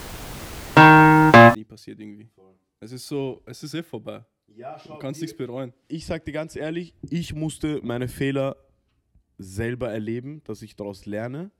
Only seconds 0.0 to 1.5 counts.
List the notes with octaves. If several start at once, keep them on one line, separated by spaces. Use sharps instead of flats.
D#3
A#2